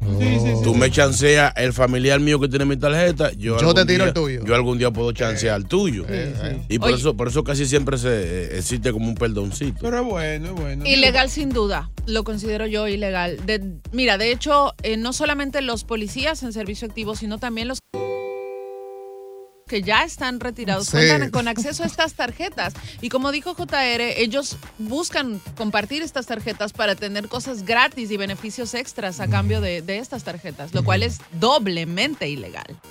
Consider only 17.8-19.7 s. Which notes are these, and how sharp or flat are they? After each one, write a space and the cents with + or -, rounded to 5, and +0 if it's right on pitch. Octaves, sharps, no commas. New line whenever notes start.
G4 +0 B4 +25